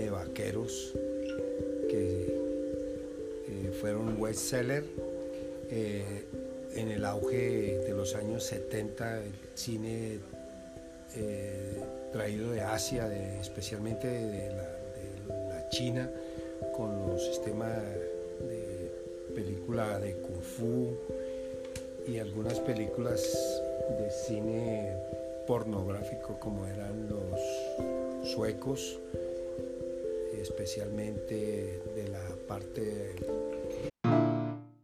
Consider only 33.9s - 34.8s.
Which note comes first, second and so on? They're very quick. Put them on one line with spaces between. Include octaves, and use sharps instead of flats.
A#2 D3 E4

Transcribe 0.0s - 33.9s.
de vaqueros, que eh, fueron un seller eh, en el auge de los años 70, el cine traído de Asia, especialmente de la China, con los sistemas película de kung fu y algunas películas de cine pornográfico como eran los suecos, especialmente de la parte